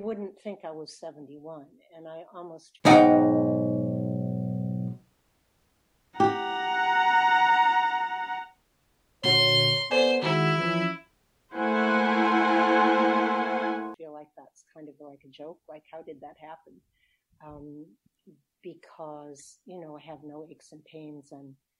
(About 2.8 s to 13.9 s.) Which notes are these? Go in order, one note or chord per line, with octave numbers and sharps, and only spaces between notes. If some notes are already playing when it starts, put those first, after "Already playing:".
B1 G#2 D#4 F#5 G5
G4 F#5 A#5
A#2 D3 F#4 C#5 C6
B3 A4 C5 D5 G#5
D#3 G#3 E4 F#4
E3 F3 C#4
A3 A#3 E4 C5 F#5 G#5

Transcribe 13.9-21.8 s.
feel like that's kind of like a joke. Like, how did that happen? Um, because, you know, I have no aches and pains. And